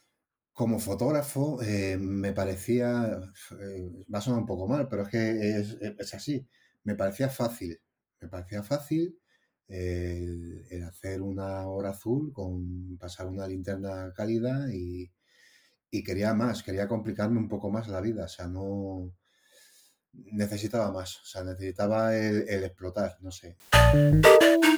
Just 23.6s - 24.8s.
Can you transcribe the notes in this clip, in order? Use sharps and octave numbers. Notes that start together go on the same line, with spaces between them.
A#1 D5 A5 D#6
D3
G1 D#3
G4 A4 A#4 D#5
E4 D5
D#4